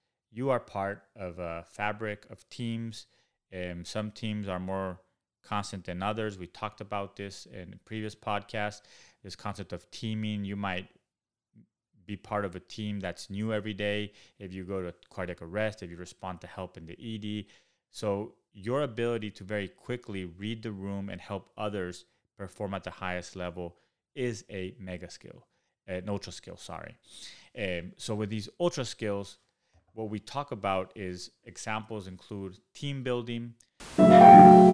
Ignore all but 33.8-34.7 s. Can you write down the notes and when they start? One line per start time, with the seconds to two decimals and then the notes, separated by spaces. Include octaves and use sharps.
33.98 F#3 E5
34.02 A2
34.10 F5
34.21 G5
34.32 A2 F#3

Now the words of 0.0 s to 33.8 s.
You are part of a fabric of teams um, some teams are more constant than others. We talked about this in previous podcasts. This concept of teaming, you might be part of a team that's new every day. If you go to cardiac arrest, if you respond to help in the ED, so your ability to very quickly read the room and help others perform at the highest level is a mega skill, an ultra skill. Sorry. Um, so with these ultra skills, what we talk about is examples include team building.